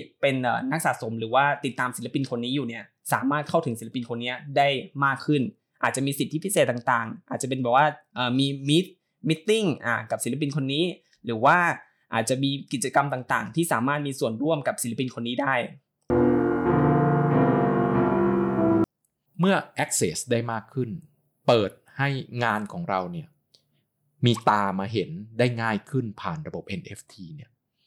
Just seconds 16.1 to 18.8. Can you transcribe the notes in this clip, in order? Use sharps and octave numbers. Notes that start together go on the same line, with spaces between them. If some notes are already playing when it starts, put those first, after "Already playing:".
Already playing: E1 E2 B2 B3 D4 F4
E1 E2 D3 F3 F4
E1 E2 C3 G3 C4
C2 B2 G3
A2 G3 B3 E4